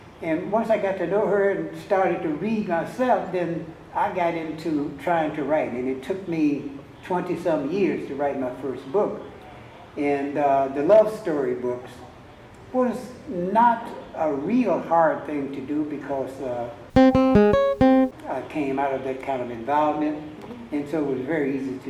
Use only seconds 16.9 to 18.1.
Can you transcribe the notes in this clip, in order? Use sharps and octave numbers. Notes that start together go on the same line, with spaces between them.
C4
C4
G#3
C#5
C4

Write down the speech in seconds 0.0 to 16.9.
And once I got to know her and started to read myself, then I got into trying to write. And it took me 20 some years to write my first book. And uh, the love story books was not a real hard thing to do because uh,